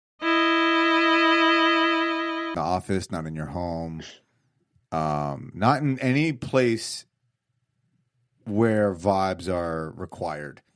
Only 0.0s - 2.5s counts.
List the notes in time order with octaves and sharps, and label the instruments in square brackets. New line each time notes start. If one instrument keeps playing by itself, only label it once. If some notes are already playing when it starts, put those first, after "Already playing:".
[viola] E4 D#5